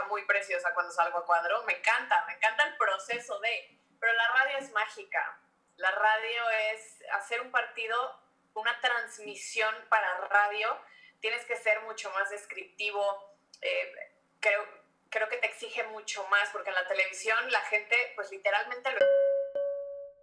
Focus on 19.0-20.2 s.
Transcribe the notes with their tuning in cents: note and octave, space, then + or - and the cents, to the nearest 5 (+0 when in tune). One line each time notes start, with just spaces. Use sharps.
C#5 -5
C#5 +25